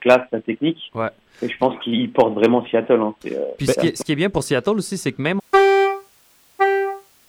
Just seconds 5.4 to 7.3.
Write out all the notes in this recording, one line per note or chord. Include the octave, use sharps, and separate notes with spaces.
G4
G4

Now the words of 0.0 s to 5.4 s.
classe, sa technique. Ouais. Et je pense qu'il porte vraiment Seattle. Hein. Euh, Puis ce qui, est, ce qui est bien pour Seattle aussi, c'est que même